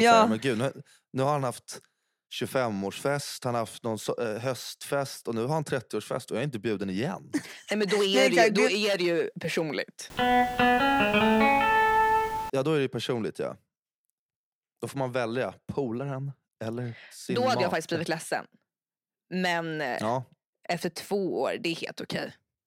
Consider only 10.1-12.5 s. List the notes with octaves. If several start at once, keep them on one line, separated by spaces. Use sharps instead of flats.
B3
B3
C#4
G#3
G#3
A3
C#4
A4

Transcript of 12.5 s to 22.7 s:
Ja, då är det ju personligt. ja. Då får man välja polaren eller sin Då hade jag faktiskt blivit ledsen. Men eh, Ja. efter två år, det är helt okej.